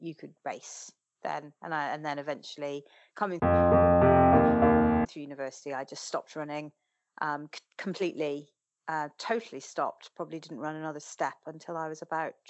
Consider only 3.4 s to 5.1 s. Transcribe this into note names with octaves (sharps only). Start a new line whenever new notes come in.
F2
F2
C3
D#2
D#2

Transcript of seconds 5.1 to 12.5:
through university, I just stopped running um, c- completely, uh, totally stopped. Probably didn't run another step until I was about